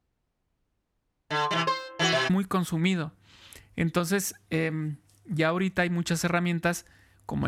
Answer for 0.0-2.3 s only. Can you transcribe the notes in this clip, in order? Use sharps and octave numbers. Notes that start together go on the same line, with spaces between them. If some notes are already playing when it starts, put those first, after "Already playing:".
D3
C3 E3 G3
C5
E3 F3 F#4
B2